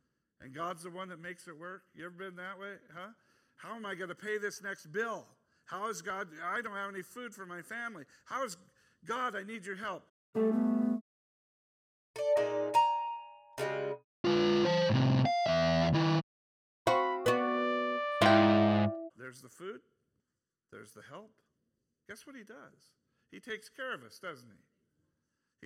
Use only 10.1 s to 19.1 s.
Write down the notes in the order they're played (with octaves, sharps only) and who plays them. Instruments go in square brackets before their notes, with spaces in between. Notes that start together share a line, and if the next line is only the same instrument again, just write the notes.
[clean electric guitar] G3 A3 E5 [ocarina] A4
[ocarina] B3
[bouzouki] A4 D5
A#2 G#3 D#4 D5
G#5 A#5
C#3 G3 G#3 F#4
[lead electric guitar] F4 B4
C5 A5
A2 C3
F5
E2 E5
D#3 E4
[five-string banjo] C4 F5 [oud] F#4 [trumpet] B5
[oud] B3 F#4 [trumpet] D5
[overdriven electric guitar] G#2 [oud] E4 [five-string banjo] F4 G5